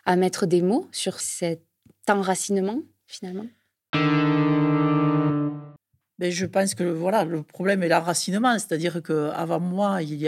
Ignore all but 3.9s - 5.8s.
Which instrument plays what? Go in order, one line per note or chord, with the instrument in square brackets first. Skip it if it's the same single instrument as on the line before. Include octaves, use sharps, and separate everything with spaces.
[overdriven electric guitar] D3 [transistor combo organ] D#3